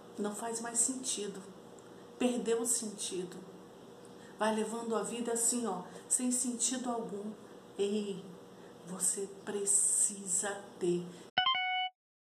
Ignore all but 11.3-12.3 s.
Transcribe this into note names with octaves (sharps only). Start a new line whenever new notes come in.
F#5
C6
F#5